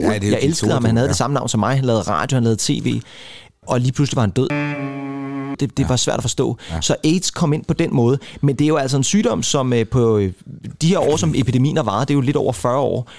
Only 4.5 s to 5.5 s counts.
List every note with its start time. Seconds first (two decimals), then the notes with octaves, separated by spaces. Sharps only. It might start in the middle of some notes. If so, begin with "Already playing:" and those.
Already playing: D3
4.81 C#3